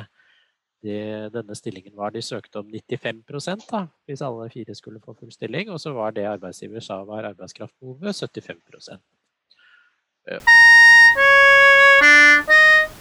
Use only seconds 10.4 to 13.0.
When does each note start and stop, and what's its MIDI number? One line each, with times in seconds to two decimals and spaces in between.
10.47 11.10 82
11.18 12.00 73
12.02 12.34 62
12.49 12.81 75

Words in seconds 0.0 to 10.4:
det denne stillingen var. De søkte om 95 da, hvis alle fire skulle få full stilling, og så var det arbeidsgiver sa var arbeidskraftbehovet 75 eh,